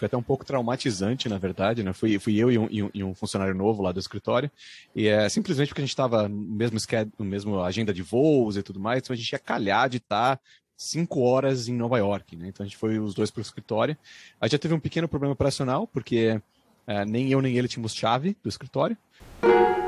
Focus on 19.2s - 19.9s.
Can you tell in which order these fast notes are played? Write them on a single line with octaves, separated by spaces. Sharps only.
A#4 F#4 G#4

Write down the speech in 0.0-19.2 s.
foi até um pouco traumatizante, na verdade, né? Fui, fui eu e um, e um, e um funcionário novo lá do escritório. E é simplesmente porque a gente estava no mesmo schedule, no mesmo agenda de voos e tudo mais, então a gente ia calhar de estar tá cinco horas em Nova York, né? Então a gente foi os dois para o escritório. A gente já teve um pequeno problema operacional, porque é, nem eu nem ele tínhamos chave do escritório.